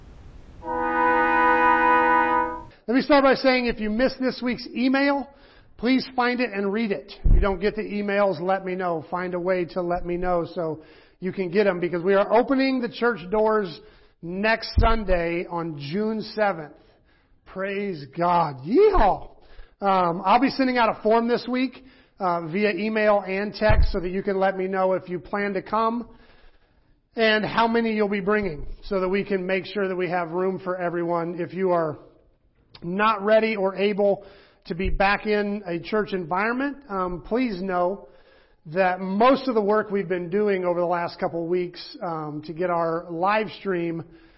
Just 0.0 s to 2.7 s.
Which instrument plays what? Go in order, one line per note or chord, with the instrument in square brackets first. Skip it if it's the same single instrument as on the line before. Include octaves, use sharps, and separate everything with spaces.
[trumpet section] B3 D#4 E4 B4 G#5 A#5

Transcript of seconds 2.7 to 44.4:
let me start by saying, if you missed this week's email, please find it and read it. If you don't get the emails, let me know. Find a way to let me know so you can get them because we are opening the church doors next Sunday on June 7th. Praise God. Yeehaw! Um, I'll be sending out a form this week uh, via email and text so that you can let me know if you plan to come and how many you'll be bringing so that we can make sure that we have room for everyone. If you are not ready or able to be back in a church environment, um, please know that most of the work we've been doing over the last couple of weeks um, to get our live stream